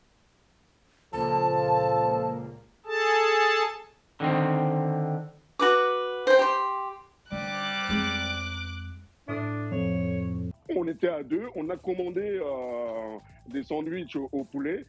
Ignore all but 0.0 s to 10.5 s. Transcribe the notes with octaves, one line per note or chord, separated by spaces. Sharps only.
C#2 A#2 F3 A#3 A4 A5
G#4 A4 A5
D3 D#3 C4
F#4 B4 D6
C5 G5
G4 C6
D3 G3 D6 F#6
F2 G#3
A2 D4 D#6 C7
F2 C#5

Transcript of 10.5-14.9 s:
on, était à deux. On a commandé euh, des sandwichs au, poulet.